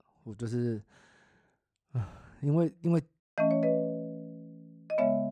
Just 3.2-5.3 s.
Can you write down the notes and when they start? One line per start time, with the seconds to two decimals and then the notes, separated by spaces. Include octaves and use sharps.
3.38 E3 A3 C#4 D#5
3.51 C#5
3.63 B4 D#5
4.90 D#5
4.98 C#3 G#3 B3 C#5 E5